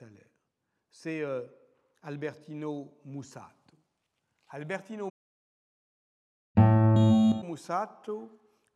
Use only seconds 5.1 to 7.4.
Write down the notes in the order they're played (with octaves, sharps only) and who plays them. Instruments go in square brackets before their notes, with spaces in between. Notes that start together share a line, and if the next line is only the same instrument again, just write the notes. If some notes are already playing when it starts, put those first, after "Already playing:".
[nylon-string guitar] A2
[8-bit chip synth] A3